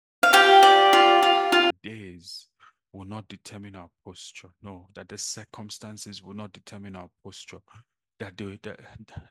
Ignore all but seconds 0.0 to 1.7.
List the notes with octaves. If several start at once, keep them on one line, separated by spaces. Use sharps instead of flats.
F5
F4 G4 G5
D5
F4
F4
F4